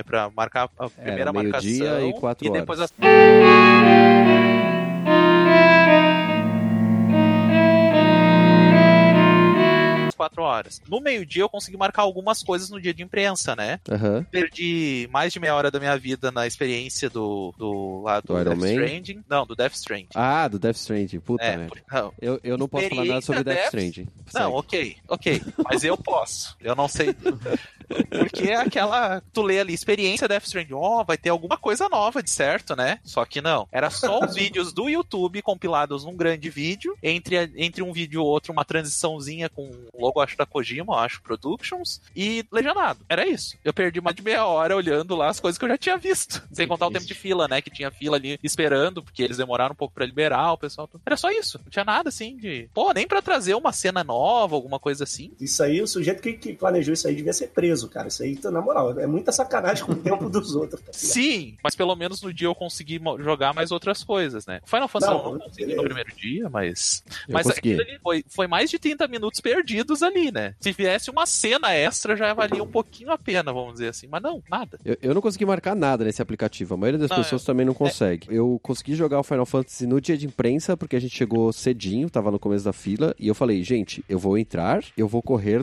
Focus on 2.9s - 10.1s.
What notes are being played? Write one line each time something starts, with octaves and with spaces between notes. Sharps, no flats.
A#2 G3 A#3 G4 A4
F#4 G#4
F4 G4
E4 F#4
C3 F3 G#3
D#4 F4
E4
D#4
A2 F3 A#3
D#4
E4
A#2 F3 G#3 D#4
E4
D#4 F4
D#3 G3 A#3 E4 F#4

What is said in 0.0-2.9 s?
Pra marcar a primeira marcação. meio-dia e quatro depois horas.